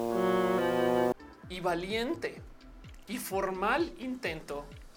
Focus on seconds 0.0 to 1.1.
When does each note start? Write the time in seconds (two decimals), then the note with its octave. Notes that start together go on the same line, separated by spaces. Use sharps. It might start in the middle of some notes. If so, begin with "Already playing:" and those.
Already playing: A#2
0.13 F#3
0.58 B2 F3